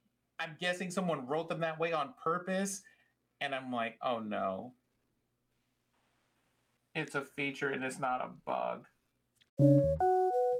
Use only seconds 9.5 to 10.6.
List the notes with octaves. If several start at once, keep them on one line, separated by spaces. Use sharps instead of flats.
C#3 D4 C#5
D#2
F#4 F#5
B4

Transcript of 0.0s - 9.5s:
I'm guessing someone wrote them that way on purpose. And I'm like, oh no. It's a feature and it's not a bug.